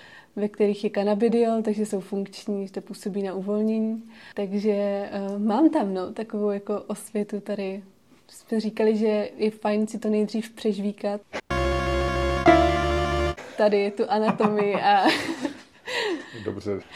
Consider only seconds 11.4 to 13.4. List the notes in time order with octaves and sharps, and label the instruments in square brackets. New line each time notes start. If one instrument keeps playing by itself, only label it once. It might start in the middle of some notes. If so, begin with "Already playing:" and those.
[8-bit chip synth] C2 F4 C#5
[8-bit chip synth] D2 F4 D5 [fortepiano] E4 F5